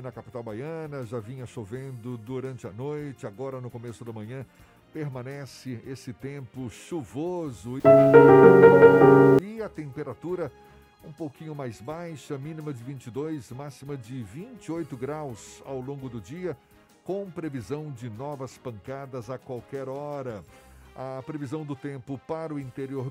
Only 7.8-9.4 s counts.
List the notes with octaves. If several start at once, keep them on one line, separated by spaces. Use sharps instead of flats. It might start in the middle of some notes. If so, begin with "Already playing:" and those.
C#3 E5
C#3 A#4
G4
F#3 A#4
A#4
C#4
A#4
C#3 G4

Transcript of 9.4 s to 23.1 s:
e a temperatura um pouquinho mais baixa, mínima de 22, máxima de 28 graus ao longo do dia, com previsão de novas pancadas a qualquer hora. A previsão do tempo para o interior